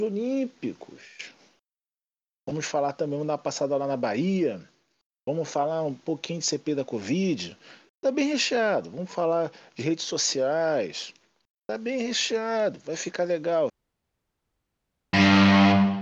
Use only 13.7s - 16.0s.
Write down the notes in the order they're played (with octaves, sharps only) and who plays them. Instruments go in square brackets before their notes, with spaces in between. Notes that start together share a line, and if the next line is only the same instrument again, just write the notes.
[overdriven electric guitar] G2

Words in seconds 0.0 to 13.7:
Olímpicos. Vamos falar também, vamos dar uma passada lá na Bahia. Vamos falar um pouquinho de CP da Covid. Tá bem recheado. Vamos falar de redes sociais. Tá bem recheado. Vai ficar legal.